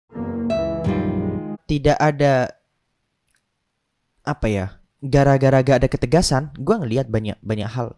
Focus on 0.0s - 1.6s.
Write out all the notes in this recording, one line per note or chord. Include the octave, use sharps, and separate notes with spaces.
F#1 E2 A#3
C#2 E3 E5
A#1 F#2 D#3 G3 D#4 F4
G#3